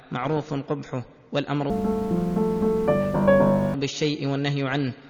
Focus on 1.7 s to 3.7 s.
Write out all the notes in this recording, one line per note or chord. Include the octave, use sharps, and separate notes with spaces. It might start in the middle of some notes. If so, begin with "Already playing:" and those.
Already playing: G2 A3 F5
A3
F3
A3
A3
G1 D5
G1
C#5
G1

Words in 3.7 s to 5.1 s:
بالشيء والنهي عنه